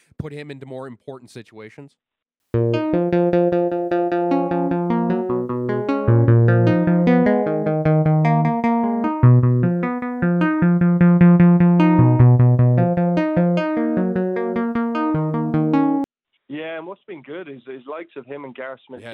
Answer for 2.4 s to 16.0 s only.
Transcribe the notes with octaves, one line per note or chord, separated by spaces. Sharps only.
A#2
D#4
F3
F3
F3
F3
F3
F3
F3
C#4
F3
F3
A#3
F#3
B2
B2
G#3
C#4
A#2
A#2
F3
D#4
F3
B3
G#3
D#3
D#3
D#3
D#3
A#3
A#3
A#3
G#3
D#4
B2
B2
F3
B3
B3
F3
D#4
F3
F3
F3
F3
F3
F3
D#4
B2
B2
B2
B2
F3
F3
D#4
F3
D#4
A#3
F#3
F#3
A#3
A#3
A#3
D#4
D#3
A#3
D#3
C#4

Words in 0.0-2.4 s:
put him into more important situations?